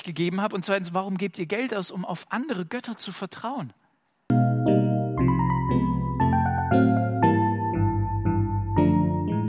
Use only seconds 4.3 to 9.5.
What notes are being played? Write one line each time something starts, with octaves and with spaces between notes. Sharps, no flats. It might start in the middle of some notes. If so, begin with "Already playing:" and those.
Already playing: B2 G#3 B3 D#4 F5
B2 G3 A#3 D#4
C2 C3 F3 C6
B5
A#5
B5
C2 C3 F3 G#3 B3
F2 C3 F3 A3 A5
G5
F#5
F#5
A2 F#3 A3 C4 F5
F5
G#2 E3 G3 A#3 A5
G#1 G2 E3
G#1 G2 E3
F#2 D3 F3 A3 D4 A#5
A2 E3 G#3